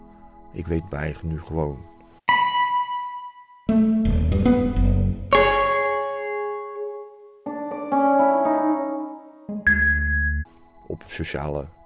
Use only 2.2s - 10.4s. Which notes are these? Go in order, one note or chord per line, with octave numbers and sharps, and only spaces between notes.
B5
A3
D#1
G2
B3
F#1
G#4 C#5
D4
D5
C#4
E4
D#4
G#3
D2 G#6